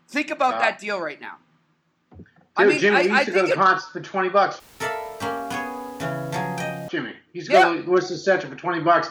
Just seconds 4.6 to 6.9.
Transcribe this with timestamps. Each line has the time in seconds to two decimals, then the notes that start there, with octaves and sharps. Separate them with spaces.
4.80 A4 A#4 D5 E5 F5 B5
5.20 A#3 C#4 G4
5.50 B3 G#4 C#5
6.00 C#3 E3 C#4
6.32 F3 F#3 G#4
6.58 D#5 G5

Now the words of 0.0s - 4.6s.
think about Uh, that deal right now. I mean, Jimmy I, used I to go to it- concerts for twenty bucks.